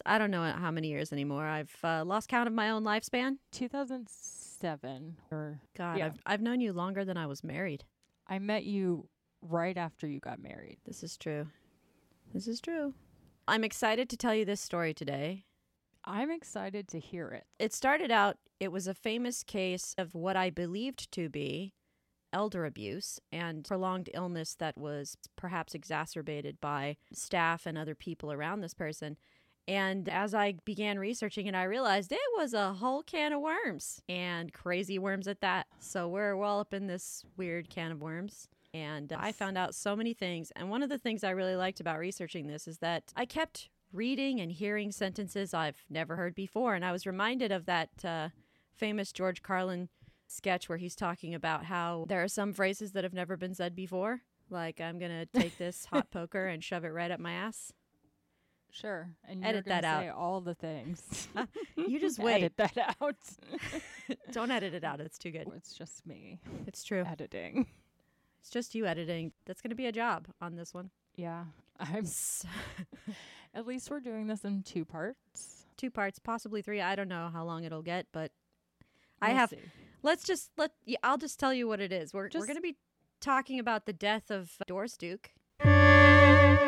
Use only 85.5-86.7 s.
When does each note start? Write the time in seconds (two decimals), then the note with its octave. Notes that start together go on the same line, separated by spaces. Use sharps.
85.65 F#2 D4 C#5